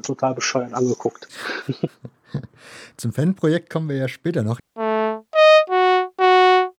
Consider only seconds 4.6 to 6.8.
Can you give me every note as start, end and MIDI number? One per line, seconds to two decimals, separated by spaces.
4.78 5.16 57
5.35 5.60 75
5.70 6.04 66
6.20 6.65 66